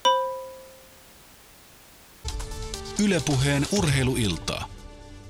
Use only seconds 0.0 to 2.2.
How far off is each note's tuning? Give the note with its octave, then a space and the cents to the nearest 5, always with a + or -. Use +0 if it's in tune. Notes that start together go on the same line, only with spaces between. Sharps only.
C5 +10 B5 +5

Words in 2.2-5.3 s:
Ylepuheen urheiluiltaa.